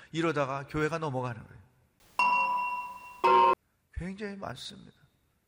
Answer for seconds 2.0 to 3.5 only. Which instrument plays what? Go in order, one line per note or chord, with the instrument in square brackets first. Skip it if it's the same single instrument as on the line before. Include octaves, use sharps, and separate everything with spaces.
[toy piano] B5
F#4 B4 A#5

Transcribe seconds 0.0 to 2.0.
이러다가 교회가 넘어가는 거예요.